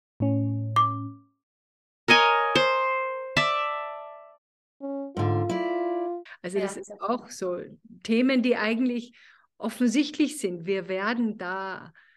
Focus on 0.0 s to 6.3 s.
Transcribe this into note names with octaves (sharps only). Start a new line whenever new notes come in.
A2 C#4
D6
A#4 C#5 D#5 G#5
C5
D5 E5 A5
C#4
G#2 D3 F4
E4 D5